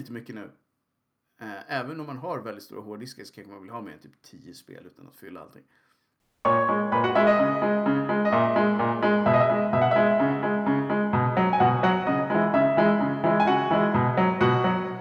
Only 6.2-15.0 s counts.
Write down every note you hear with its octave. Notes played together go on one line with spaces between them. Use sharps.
A#2 C#5 C#6
G#3
A#2 B4 B5
F#4 F#5
G#3 E5
D#5
C#3
G#3
C#3
G#3
D#5
A#2 E5
G#3
A#2
G#3
B2 E5
D#5
E5
G#3
B2 E5
F#5
G#3 E5
C#3
G#3
C#3
G#3
B2
F#3
G#5
B2 F#4 F#5
F#3 F#4 F#5
C#3 D#5
E3 G#3
C#3 E5
E3 G#3
C#3
E3 G#3
G#5
C#3 F#4 F#5
E3 G#3
B2
F#3
B2 F#4 F#5
F#3